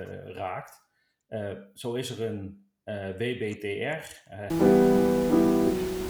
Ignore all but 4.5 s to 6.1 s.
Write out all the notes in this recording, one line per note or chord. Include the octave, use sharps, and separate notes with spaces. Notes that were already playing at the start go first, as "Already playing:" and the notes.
Already playing: E3
G3 B3 E4 G4
E3
G3 B3 E4 G4
F#3